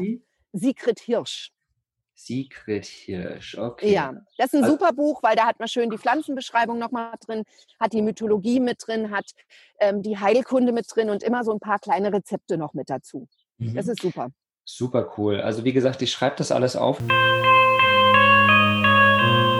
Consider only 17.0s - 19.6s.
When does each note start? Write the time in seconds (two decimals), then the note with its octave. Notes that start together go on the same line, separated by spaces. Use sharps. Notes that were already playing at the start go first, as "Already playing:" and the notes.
Already playing: A#2
17.10 C5
17.44 C5
17.79 G#2 C5
18.14 C#5
18.49 D#5
18.84 C#5
19.19 A#2 C5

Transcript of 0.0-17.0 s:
sie? Sigrid Hirsch. Secret Hirsch, okay. Ja, das ist ein also, super Buch, weil da hat man schön die Pflanzenbeschreibung nochmal drin, hat die Mythologie mit drin, hat ähm, die Heilkunde mit drin und immer so ein paar kleine Rezepte noch mit dazu. Mhm. Das ist super. Super cool. Also wie gesagt, ich schreibe das alles auf.